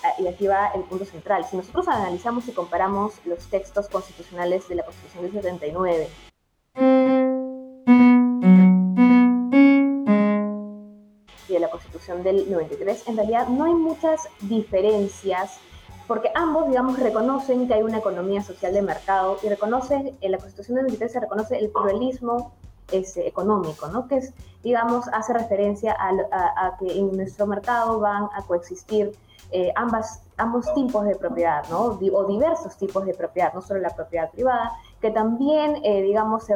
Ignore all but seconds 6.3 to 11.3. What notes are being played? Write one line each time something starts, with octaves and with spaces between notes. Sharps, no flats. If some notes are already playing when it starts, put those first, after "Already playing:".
C4
B3
F#3
B3
C#4
G#3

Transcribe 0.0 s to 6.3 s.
y aquí va el punto central, si nosotros analizamos y comparamos los textos constitucionales de la Constitución del 79